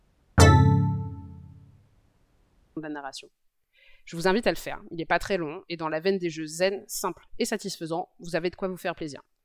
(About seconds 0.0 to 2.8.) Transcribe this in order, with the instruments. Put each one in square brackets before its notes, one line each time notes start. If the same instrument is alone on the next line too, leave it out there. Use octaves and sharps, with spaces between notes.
[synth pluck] F2 G#2 C#3 A4 A6 B6